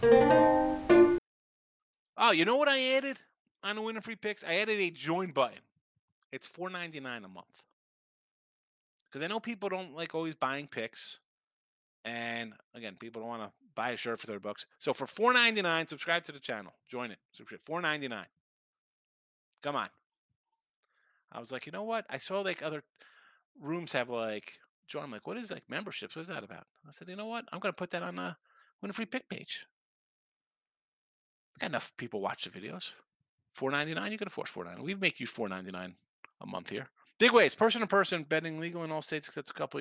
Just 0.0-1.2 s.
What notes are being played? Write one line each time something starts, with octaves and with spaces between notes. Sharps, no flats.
A#3
C4
D4
C4 D#4
D4 F4